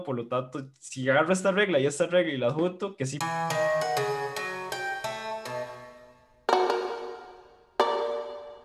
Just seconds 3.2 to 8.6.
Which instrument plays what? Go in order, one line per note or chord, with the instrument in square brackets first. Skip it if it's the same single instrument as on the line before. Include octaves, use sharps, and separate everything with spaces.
[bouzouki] E3
D#3
F#5
C#3
F#3
G5
A3
B2
[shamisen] F#4 A#4
A#4
A#4 D5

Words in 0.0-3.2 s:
por lo tanto, si agarro esta regla y esta regla y la junto, que sí